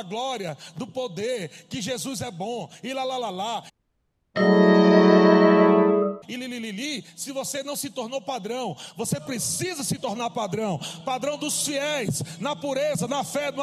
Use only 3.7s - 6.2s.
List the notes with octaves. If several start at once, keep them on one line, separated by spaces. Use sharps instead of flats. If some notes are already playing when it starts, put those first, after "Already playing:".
F#3 G3 A3 E4 G#4 A4 D#5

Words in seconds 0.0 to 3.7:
glória, do poder, que Jesus é bom, e lá lá lá lá,